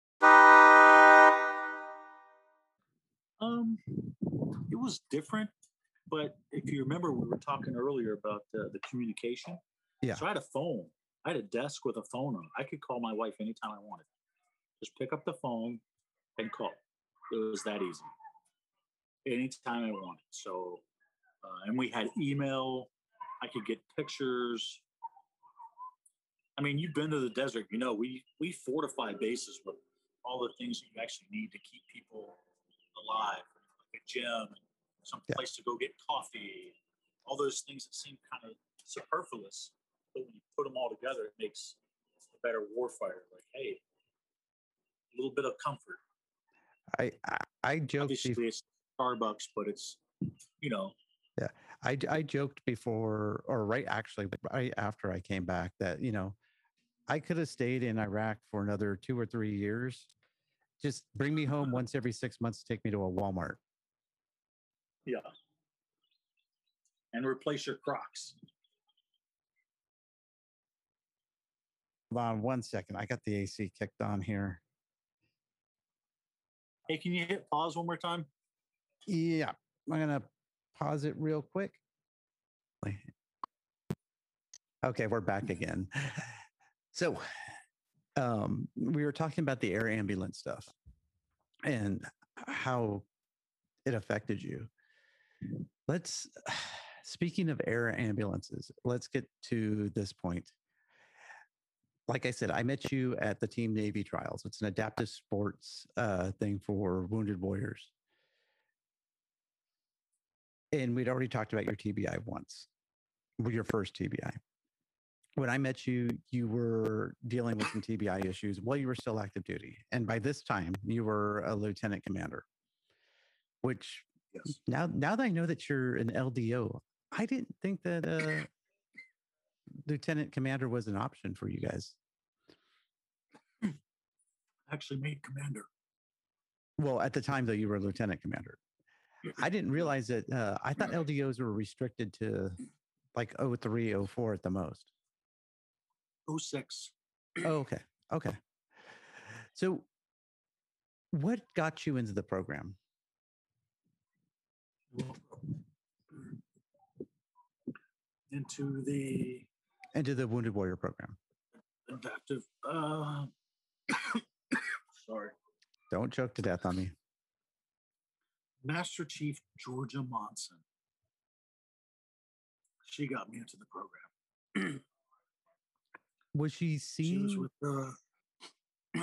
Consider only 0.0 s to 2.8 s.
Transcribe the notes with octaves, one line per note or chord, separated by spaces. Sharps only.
D#4 G4 B4 D#5